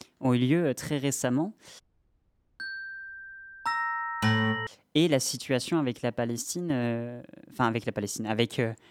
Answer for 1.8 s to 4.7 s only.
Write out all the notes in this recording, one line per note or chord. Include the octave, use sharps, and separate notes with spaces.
G6
A#5 E6 A#6
A2 A#6 F#7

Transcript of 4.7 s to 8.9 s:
et la situation avec la Palestine, euh, enfin avec la Palestine, avec euh,